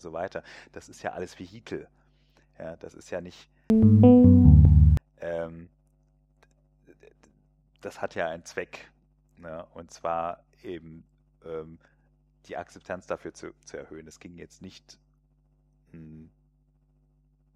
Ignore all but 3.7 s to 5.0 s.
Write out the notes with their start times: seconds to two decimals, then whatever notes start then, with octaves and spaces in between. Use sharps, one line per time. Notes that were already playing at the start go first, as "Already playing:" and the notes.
Already playing: A3
3.82 G#2
4.03 B3
4.24 F#2
4.45 D2
4.65 D2